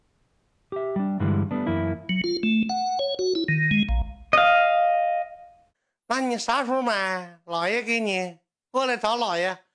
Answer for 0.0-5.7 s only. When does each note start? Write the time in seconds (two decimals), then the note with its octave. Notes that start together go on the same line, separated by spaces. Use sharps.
0.72 G4 E5
0.96 G3 D4
1.20 G2 D3 E3 G3 G#3
1.51 G3 A3 B3 D4
1.67 F#2 E3 A#3 E4
2.09 F#3
2.24 F4
2.43 A3
2.69 F#5
2.99 C#5
3.19 F#4
3.35 E4
3.48 D#3
3.71 G#3
3.89 A#1
4.33 D#5 F5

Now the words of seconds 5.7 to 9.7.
那你啥时候买？姥爷给你过来找姥爷，